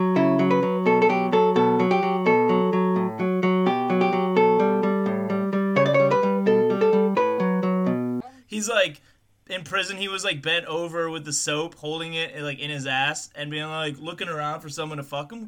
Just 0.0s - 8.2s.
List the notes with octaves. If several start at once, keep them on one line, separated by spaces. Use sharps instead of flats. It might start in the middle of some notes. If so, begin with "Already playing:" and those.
Already playing: F#3
C#3 E4
F#3
B4
F#3
B2 A4
A4
F#3 G4
F#3 A4
B2 A4
F#3
G4
F#3
B2 A4
F#3
F#3
A2
F#3
F#3
B2 G4
F#3
G4
F#3
B2 A4
G3
G3
A2
G3
G3
C#3 C#5
D5
C#5
G3
B4
G3
B2 A4
G3
A4
G3
A2 B4
F#3
F#3
B2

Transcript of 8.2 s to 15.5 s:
Oh. He's like in prison. He was like bent over with the soap, holding it like in his ass, and being like looking around for someone to fuck him.